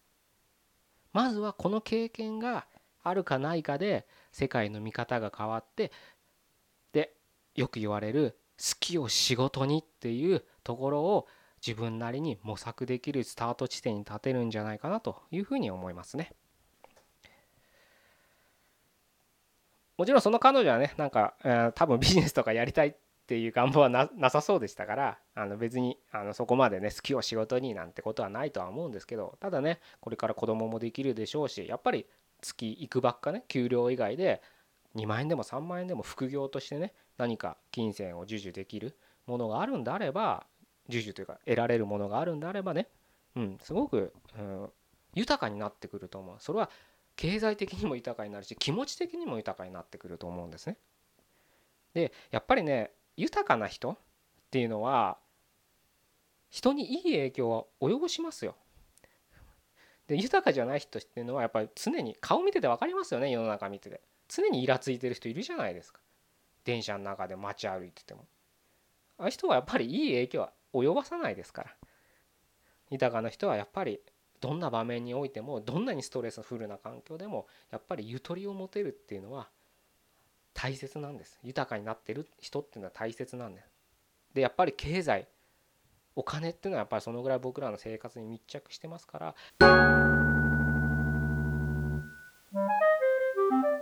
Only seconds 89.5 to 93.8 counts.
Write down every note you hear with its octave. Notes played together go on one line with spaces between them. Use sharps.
D2 A#3 F#4 G#4 C#5 F#6
G3
G#5
D#5
C5
C5
G4
C4
D5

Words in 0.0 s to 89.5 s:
まずはこの経験があるかないかで世界の見方が変わってでよく言われる好きを仕事にっていうところを自分なりに模索できるスタート地点に立てるんじゃないかなというふうに思いますね。もちろんその彼女はねなんか、えー、多分ビジネスとかやりたいっていう願望はなさそうでしたからあの別にあのそこまでね好きを仕事になんてことはないとは思うんですけどただねこれから子供もできるでしょうしやっぱり月行くばっかね給料以外で 2万円でも3万円でも副業としてね何か金銭を授受できる ものがあるんであれば授受というか得られるものがあるんであればねうんすごく、うん、豊かになってくると思う。それは経済的にも豊かになるし気持ち的にも豊かになってくると思うんですね。でやっぱりね豊かな人っていうのは人にいい影響は及ぼしますよ。で豊かじゃない人っていうのはやっぱり常に顔見てて分かりますよね世の中見てて常にイラついてる人いるじゃないですか電車の中で街歩いててもああいう人はやっぱりいい影響は及ばさないですから豊かな人はやっぱりどんな場面においてもどんなにストレスフルな環境でもやっぱりゆとりを持てるっていうのは大切なんです豊かになってる人っていうのは大切なんですでやっぱり経済お金っていうのはやっぱりそのぐらい僕らの生活に密着してますから